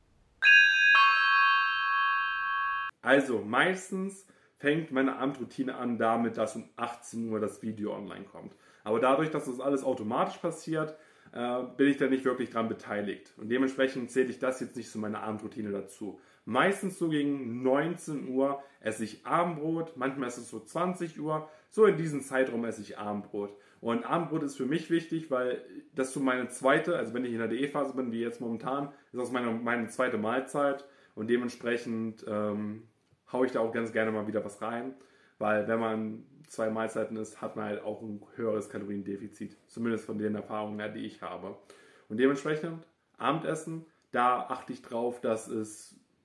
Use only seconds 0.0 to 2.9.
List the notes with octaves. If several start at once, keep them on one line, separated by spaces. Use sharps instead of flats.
G6 G#6 D#7 F7
C#6 E6 G#6 D#7